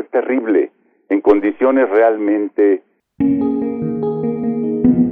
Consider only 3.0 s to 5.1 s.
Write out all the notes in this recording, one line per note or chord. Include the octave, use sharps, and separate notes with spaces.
A#3 C#4
G#4
A#3
D#3
G#4
A#3
A#3
D#4
F3 B3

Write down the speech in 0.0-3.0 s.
es terrible, en condiciones realmente